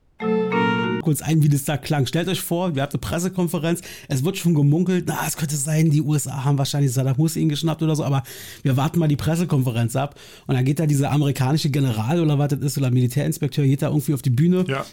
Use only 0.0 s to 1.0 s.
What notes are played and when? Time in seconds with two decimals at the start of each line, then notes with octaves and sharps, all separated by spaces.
0.20 C3 F#3 A3 A4
0.52 A#2 F#3 A#3 C#4 F4 A#4
0.83 A3 D#4 F#4